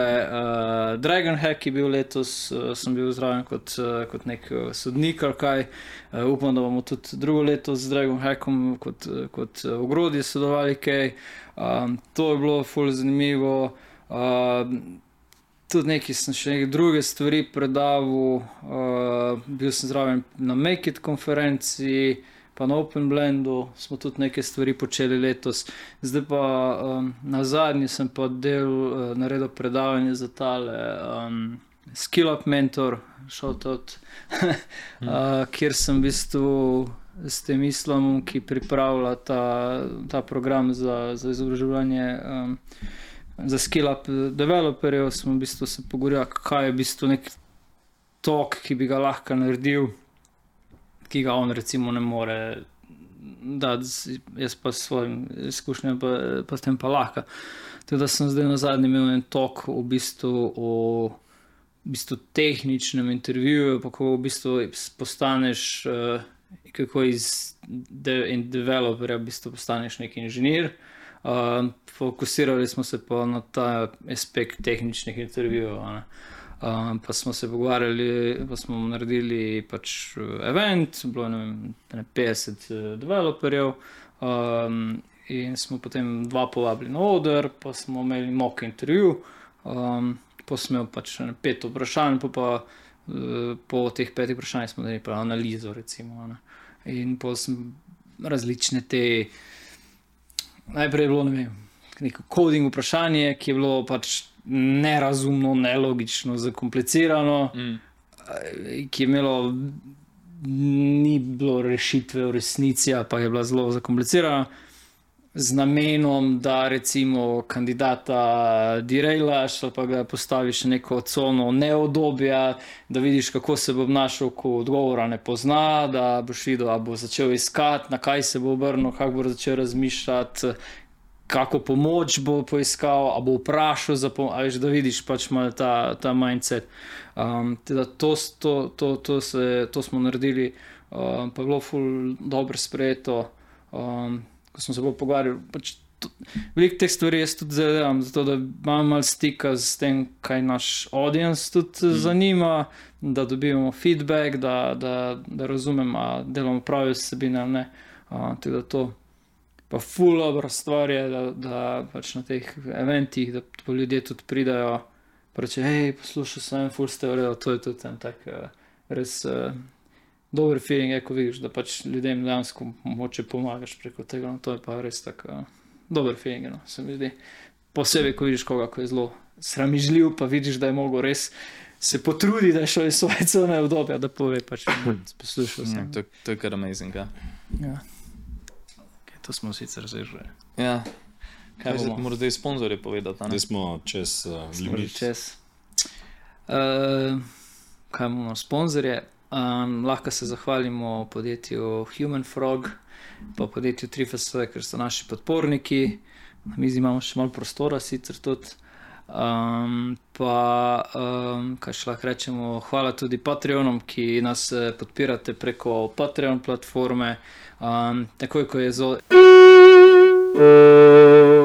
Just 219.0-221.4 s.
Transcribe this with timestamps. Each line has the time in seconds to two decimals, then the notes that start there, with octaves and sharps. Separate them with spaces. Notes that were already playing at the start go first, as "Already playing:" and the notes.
219.12 F#4
220.37 D3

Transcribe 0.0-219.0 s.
Uh, Dragon Hack je bil letos, uh, sem bil zraven kot, uh, kot nek sodnik ali kaj. Uh, upam, da bomo tudi drugo leto z Dragon Hackom kot, kot uh, ogrodje sodelovali kaj. Um, to je bilo fully zanimivo. Uh, tudi nekaj sem še nekaj druge stvari predaval. Uh, bil sem zraven na Make It konferenci, pa na Open Blendu smo tudi nekaj stvari počeli letos. Zdaj pa um, na zadnji sem pa del uh, naredil predavanje za tale um, Skill Up Mentor, Shoutout, uh, kjer sem v bistvu. S tem islamom, ki pripravlja ta, ta program za, za izobraževanje um, za skill-up developerjev, smo v bistvu se pogovarjali, kaj je v bistvu nek tok, ki bi ga lahko naredil, ki ga on recimo ne more. Da, jaz pa s svojim izkušnjam, pa, pa s tem pa lahko. Tako da sem zdaj na zadnji imel en tok v bistvu o v bistvu tehničnem intervjuju, pa kako v bistvu postaneš, uh, kako iz de, developerja v bistvu postaneš nek inženir. Uh, fokusirali smo se pa na ta aspekt tehničnih intervjujev. Um, pa smo se pogovarjali, pa smo naredili pač eh, event, bilo je ne vem, ne 50 uh, developerjev. Um, in smo potem dva povabili na oder, pa smo imeli mock intervju, um, pa smo imeli pač pet vprašanj, pa, pa uh, po teh petih vprašanjih smo naredili analizo. Recimo, ne. in pa sem različne te. Najprej je bilo ne vem, neko coding vprašanje, ki je bilo pač nerazumno, nelogično, zakomplicirano, Mm. ki je imelo, ni bilo rešitve v resnici, pa je bila zelo zakomplicirana. Z namenom, da recimo kandidata direjlaš ali pa ga postaviš v neko cono neodobja, da vidiš, kako se bo obnašal, ko odgovora ne pozna, da boš videl, da bo začel iskati, na kaj se bo obrnil, kako bo začel razmišljati, kako pomoč bo poiskal, ali bo vprašal za pomoč, da vidiš pač malo ta, ta mindset. Um, teda to, to, to, to, se, to smo naredili, um, pa je bilo ful dobro sprejeto. Um, ko smo se bolj pogovarjali. Pač Veliko teh stvari jaz tudi zdaj delam, zato da imam malo stika z tem, kaj naš audience tudi mm. zanima, da dobimo feedback, da, da, da razumemo, da delamo pravi vsebine ali ne. Uh, tako da to. Pa ful dobra stvar je, da, da pač na teh eventih, da pa ljudje tudi pridajo. Pa reče, hej, poslušaj sem, ful ste vredo, to je tudi en tak uh, res. Uh, dober feeling je, ko vidiš, da pač ljudem dejansko moče pomagaš preko tega. No, to je pa res tako uh, dober feeling, no, se mi zdi. Posebej, ko vidiš koga, ko je zelo sramižljiv, pa vidiš, da je mogel res se potruditi, da je šel iz svoje cone obdobja, da pove, pač poslušal sem. Mm, to, to je kar amazing. Ja. Ja. Okay, to smo sicer zrežili. Ja. Kaj bomo? Morda zdaj sponzorje povedati. Zdaj smo čez uh, Smo že limit. čez. Uh, kaj imamo, sponzorje? Um, lahko se zahvalimo podjetju Human Frog, pa podjetju Trifas, ker so naši podporniki. Na mizi imamo še malo prostora, sicer tudi. Um, pa, um, kaj še lahko rečemo, hvala tudi Patreonom, ki nas eh, podpirate preko Patreon platforme. Um, takoj, ko je zo,